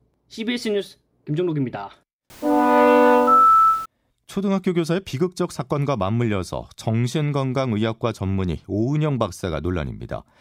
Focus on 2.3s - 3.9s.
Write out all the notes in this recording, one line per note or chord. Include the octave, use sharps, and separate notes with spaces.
B3 D4
E6